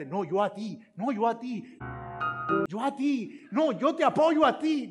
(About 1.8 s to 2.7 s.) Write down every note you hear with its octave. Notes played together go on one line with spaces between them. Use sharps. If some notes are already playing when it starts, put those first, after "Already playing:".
Already playing: C#2 B2
D#6 F6
E3 G3 D#6 F6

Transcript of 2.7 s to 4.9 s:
Yo a ti. No, yo te apoyo a ti.